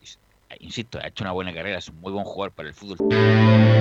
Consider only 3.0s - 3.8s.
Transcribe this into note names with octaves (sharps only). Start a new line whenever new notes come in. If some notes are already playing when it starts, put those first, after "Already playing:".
Already playing: A3 D4 G4
A2
C3 G3 D4 G4 C5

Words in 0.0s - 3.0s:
Is- Insisto, ha hecho una buena carrera, es un muy buen jugador para el fútbol